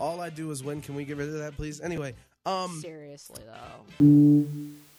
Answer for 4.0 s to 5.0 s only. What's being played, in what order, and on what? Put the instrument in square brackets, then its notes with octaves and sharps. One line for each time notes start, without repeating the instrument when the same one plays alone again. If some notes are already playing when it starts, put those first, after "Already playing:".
Already playing: [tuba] D3